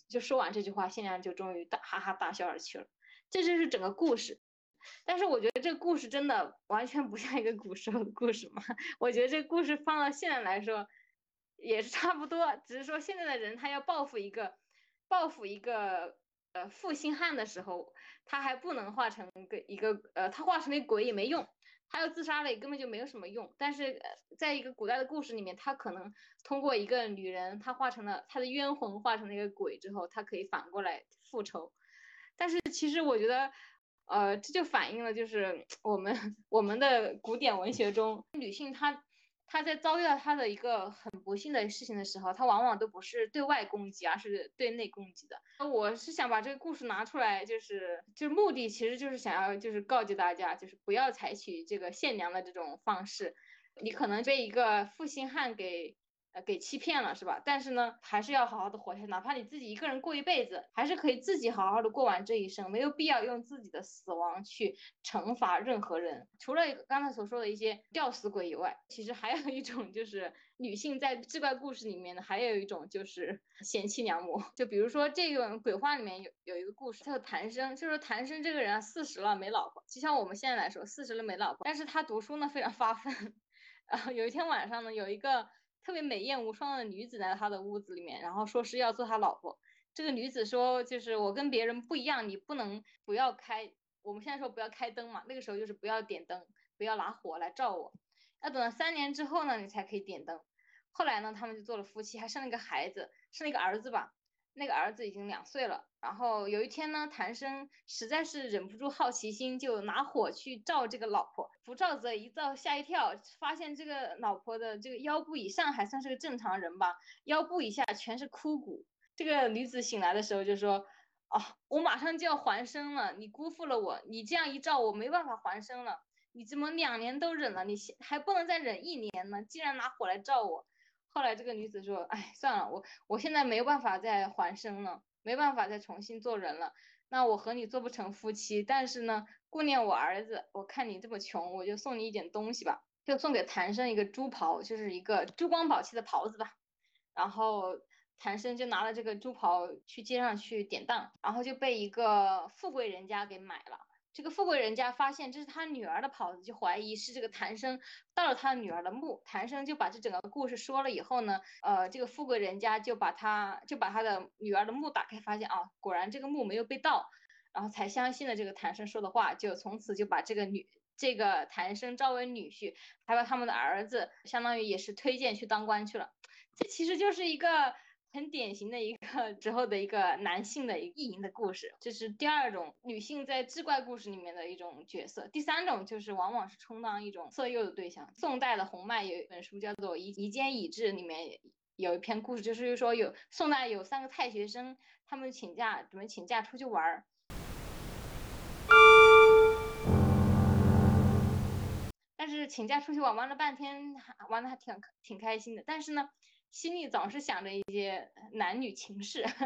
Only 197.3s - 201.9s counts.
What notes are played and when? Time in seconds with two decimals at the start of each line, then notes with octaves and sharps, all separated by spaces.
198.71 A4 D6 F6
199.84 F1 G2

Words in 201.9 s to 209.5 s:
但是请假出去玩玩了半天，玩的还挺挺开心的，但是呢。心里总是想着一些男女情事，